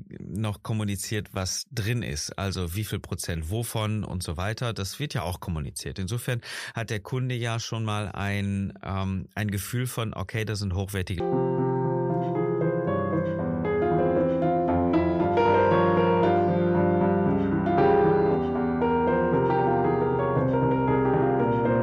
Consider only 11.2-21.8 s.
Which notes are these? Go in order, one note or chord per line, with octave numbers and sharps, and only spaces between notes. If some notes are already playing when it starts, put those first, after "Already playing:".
Already playing: F3 G4
C3
C3
F3
E3 F4
E3 G#4
E3 C5
G2 C#5
E3 C5
E2
E2 G#4
F4
E3
C4
E3 C4
E3 F4
F2 F4
F2 E4
G2 F4
A#4
G2
C5
F3 C#5
F3 A#4
G2 F4
F3
G2
G2
C#2
E3
F4
C#3 G4
E3
E2
E2
E2 A#4
F3 C5
C3 A#4
G4
E2
F4
E3 G#4
A#4
C3
C#5
C2 C5
A#4
C2
A#4
C2 G#4
G4
C2
F4
A#2 A#4
A#2 C5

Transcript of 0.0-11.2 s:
noch kommuniziert, was drin ist. Also wie viel Prozent wovon und so weiter. Das wird ja auch kommuniziert. Insofern hat der Kunde ja schon mal ein, ähm, ein Gefühl von, okay, da sind hochwertige